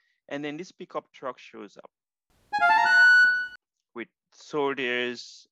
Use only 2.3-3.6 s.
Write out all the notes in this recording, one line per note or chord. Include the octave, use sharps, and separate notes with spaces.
G#5
F5
A5
A#5
F#6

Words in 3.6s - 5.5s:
with soldiers.